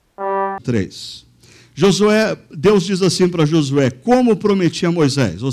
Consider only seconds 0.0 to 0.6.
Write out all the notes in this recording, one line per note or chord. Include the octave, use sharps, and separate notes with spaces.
G3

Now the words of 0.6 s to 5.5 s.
3. Josué, Deus diz assim para Josué, como prometia Moisés, ou